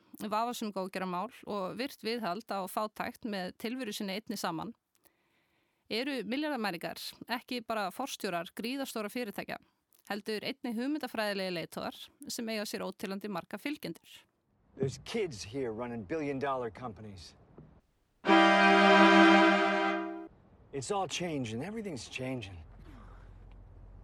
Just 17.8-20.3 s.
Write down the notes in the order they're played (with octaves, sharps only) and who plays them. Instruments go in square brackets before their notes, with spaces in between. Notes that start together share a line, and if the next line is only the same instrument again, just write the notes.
[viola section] G3 E4 D#5 F5 G5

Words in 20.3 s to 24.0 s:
It's all changing, everything's changing.